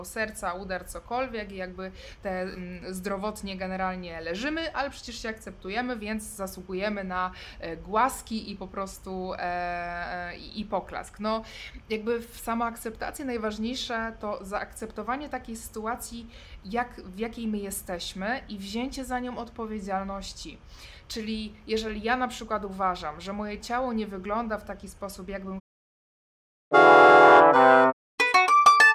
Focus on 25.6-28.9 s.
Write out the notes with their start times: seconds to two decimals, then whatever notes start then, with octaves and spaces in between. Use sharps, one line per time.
26.73 D3 E3 F#4 G#4 F5
27.53 C3 B4
28.20 B4
28.34 F#4
28.48 D6
28.66 D6
28.80 A5